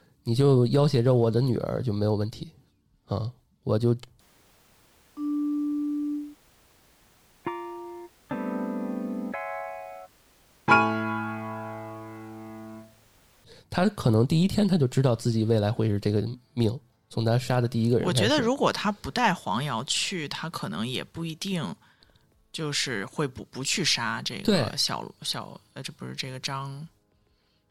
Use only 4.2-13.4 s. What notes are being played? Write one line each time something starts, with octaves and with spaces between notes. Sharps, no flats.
D4
F4 A#5 D6
G3 A3 B3 C4 D4
C#5 E5 F#5 G#5 C6
A2 G#5 B5 C#6 F6 D#7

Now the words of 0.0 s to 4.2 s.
你就要挟着我的女儿就没有问题，啊，我就